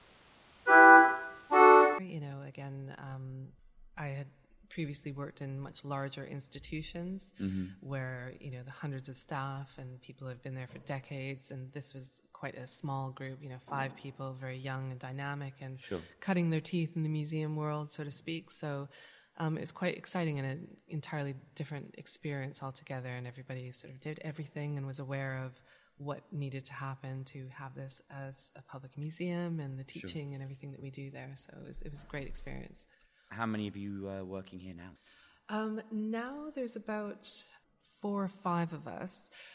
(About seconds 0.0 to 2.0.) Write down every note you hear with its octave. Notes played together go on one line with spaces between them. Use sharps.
E4 G4 B4
D4 F#4 A4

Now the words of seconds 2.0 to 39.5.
You know, again, um, I had previously worked in much larger institutions where, you know, the hundreds of staff and people have been there for decades. And this was quite a small group, you know, five people, very young and dynamic and Sure. cutting their teeth in the museum world, so to speak. So um, it was quite exciting and an entirely different experience altogether. And everybody sort of did everything and was aware of what needed to happen to have this as a public museum and the teaching and everything that we do there. So it was, it was a great experience. How many of you are working here now? Um, now there's about four or five of us.